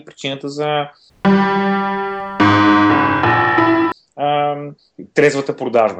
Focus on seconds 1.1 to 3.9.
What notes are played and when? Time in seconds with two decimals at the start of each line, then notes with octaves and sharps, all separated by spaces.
1.25 G3
2.40 G#2
2.90 F#1
3.23 A#1
3.58 E4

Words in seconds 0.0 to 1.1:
причината за